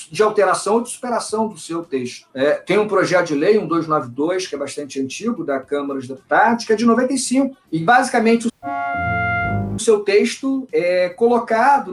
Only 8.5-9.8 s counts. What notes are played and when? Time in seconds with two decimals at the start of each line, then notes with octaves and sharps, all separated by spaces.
8.65 C#4 F5
8.99 F2 A2
9.42 G#1 G3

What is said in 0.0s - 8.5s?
de alteração ou de superação do seu texto. É, tem um projeto de lei, um 292, que é bastante antigo, da Câmara dos Deputados, que é de 95. E basicamente o